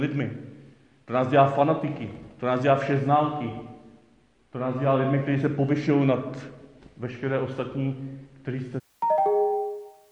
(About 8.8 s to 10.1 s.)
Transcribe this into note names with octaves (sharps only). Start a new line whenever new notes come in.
A#5
D#5
G5
G#4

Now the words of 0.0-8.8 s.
lidmi. To nás dělá fanatiky, to nás dělá všeználky, to nás dělá lidmi, kteří se povyšují nad veškeré ostatní, kteří se